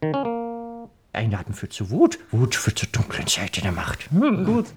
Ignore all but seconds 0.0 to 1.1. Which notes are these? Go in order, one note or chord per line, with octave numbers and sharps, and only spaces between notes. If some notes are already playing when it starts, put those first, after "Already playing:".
D#3
C#4
A#3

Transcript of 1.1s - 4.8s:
einladen führt zu Wut. Wut führt zur dunklen Seite der Macht. Hm. Gut.